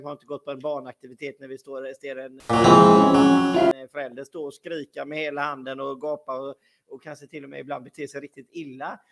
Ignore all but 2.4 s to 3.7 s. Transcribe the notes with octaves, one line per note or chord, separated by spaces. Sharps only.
A#2 F#3
E3 F3 G#3 C4
C#4
F#3
F4 E5 F5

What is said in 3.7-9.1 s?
eh, förälder stå och skrika med hela handen och gapa och, och kanske till och med ibland bete sig riktigt illa?